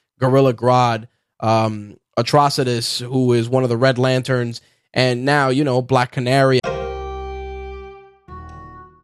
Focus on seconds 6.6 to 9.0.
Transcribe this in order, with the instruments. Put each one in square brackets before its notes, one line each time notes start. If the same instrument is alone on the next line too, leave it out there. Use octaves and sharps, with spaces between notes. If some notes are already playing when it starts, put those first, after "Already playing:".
[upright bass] C2 [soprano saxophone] G4 [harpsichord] A#4 C5 F5
[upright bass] D#1 [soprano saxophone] F#4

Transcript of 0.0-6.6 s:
Gorilla Grodd, um, Atrocitus, who is one of the Red Lanterns, and now you know Black Canary.